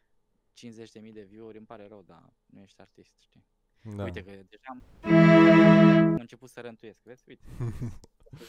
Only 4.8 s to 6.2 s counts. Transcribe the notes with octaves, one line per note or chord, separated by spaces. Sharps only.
E3 G#3 E4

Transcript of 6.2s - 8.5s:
început să rântuiesc, vezi, uite. Să